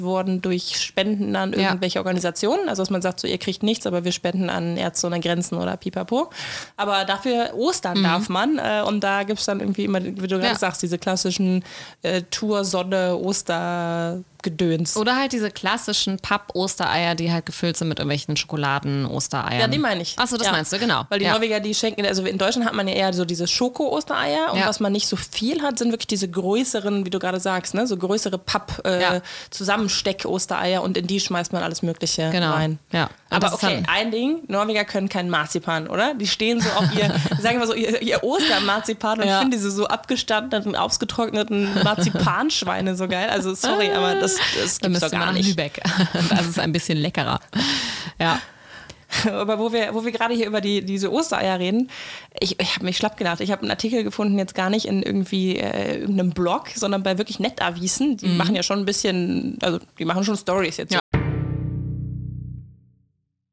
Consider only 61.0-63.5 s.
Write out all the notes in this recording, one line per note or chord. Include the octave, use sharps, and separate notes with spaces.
B1 F#2 D3 D#3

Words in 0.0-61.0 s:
worden durch Spenden an irgendwelche ja. Organisationen. Also dass man sagt, so ihr kriegt nichts, aber wir spenden an Ärzte ohne Grenzen oder Pipapo. Aber dafür Ostern mhm. darf man. Äh, und da gibt es dann irgendwie immer, wie du ja. gerade sagst, diese klassischen äh, Tour, Sonne, Oster. Gedöns. Oder halt diese klassischen Papp-Ostereier, die halt gefüllt sind mit irgendwelchen Schokoladen-Ostereiern. Ja, die meine ich. Achso, das ja. meinst du, genau. Weil die ja. Norweger, die schenken, also in Deutschland hat man ja eher so diese Schoko-Ostereier und ja. was man nicht so viel hat, sind wirklich diese größeren, wie du gerade sagst, ne? so größere Papp-Zusammensteck-Ostereier äh, und in die schmeißt man alles Mögliche genau. rein. Ja. Aber okay, ein Ding, Norweger können keinen Marzipan, oder? Die stehen so auf ihr, sagen wir so, ihr, ihr Ostermarzipan und ich finde diese so abgestandenen, ausgetrockneten Marzipanschweine so geil. Also sorry, aber das das, das gibt's doch gar nicht. Lübeck. Das ist ein bisschen leckerer. Ja. Aber wo wir, wo wir gerade hier über die, diese Ostereier reden, ich, ich habe mich schlapp gedacht. Ich habe einen Artikel gefunden, jetzt gar nicht in irgendwie äh, irgendeinem Blog, sondern bei wirklich Nettavisen. Die mhm. machen ja schon ein bisschen, also die machen schon Stories jetzt ja.